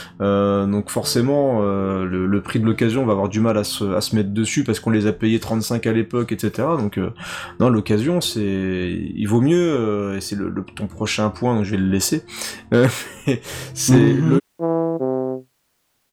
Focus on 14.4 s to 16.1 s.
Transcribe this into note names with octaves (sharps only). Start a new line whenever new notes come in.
E3
C3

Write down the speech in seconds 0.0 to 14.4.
Euh, donc forcément euh, le, prix de l'occasion va avoir du mal à se mettre dessus parce qu'on les a payés 35 à l'époque etc donc euh, non l'occasion c'est il vaut mieux euh, et c'est le, le- ton prochain point donc je vais le laisser. Euh, c'est Mhm.